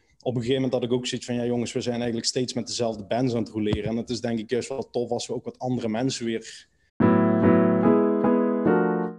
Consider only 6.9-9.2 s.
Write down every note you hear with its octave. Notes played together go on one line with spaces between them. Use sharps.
A2 F#3 B3 E4
A2 F#3 B3 E4
G#3 B3 E4 G#4
G#3 B3 E4 G#4
F3 A3 D4 F#4 A#4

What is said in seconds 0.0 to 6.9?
op een gegeven moment had ik ook zoiets van, ja jongens, we zijn eigenlijk steeds met dezelfde bands aan het roleren. En het is denk ik juist wel tof als we ook wat andere mensen weer